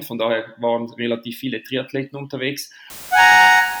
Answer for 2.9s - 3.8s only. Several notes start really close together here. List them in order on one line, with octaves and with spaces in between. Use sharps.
F#5 G#5 A#5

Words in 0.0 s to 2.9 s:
Von daher waren relativ viele Triathleten unterwegs.